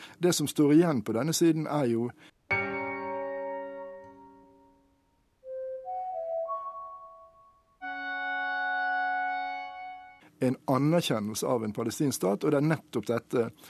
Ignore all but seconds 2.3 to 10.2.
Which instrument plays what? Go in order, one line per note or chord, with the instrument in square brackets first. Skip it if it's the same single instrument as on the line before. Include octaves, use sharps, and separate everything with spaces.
[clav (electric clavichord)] G3 [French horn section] C#4 [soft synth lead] A#5 [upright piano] C#7
[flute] C5
F#5
E5
C#6
[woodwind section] C#4 F#5